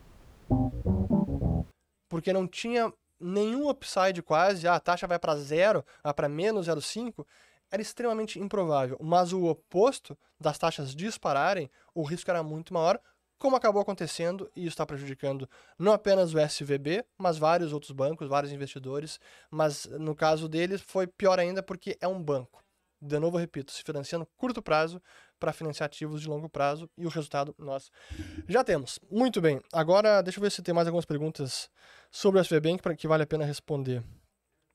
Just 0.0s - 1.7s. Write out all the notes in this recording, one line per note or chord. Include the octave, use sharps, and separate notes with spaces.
G1 B2 C4
A#1
D1 F#2 F#3 G3
E3 G3 A3 A#3
F1 C#2 C#3
B1 E2